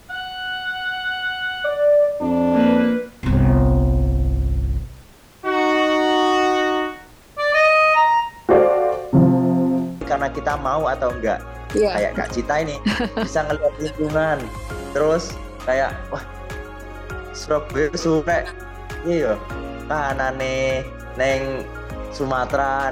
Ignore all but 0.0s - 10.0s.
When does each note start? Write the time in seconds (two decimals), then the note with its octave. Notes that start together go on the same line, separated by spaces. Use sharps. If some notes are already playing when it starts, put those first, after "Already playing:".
0.10 F#5
1.64 D5
2.21 F2 D4
2.52 A#3 B4
3.23 G1 C2
5.45 D#4 F#4
7.38 D5
7.54 D#5
7.95 A#5
8.49 F#4 G4 A4 C5 D5 F5
9.13 C3 F3